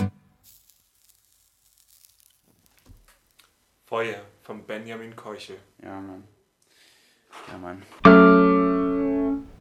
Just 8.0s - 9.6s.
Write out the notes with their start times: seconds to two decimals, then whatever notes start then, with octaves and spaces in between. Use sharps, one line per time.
8.05 F#3 A3 C#4 D6 F6